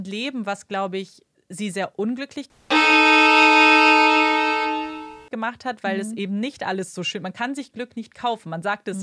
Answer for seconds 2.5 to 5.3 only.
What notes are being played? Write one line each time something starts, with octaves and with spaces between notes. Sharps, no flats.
D#4 A4